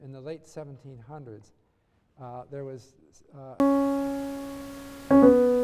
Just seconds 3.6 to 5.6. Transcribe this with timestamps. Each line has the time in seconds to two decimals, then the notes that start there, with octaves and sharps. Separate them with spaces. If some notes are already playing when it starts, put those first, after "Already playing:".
Already playing: C#4
5.11 C#4
5.22 B3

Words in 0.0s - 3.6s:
in the late 1700s, uh, there was uh,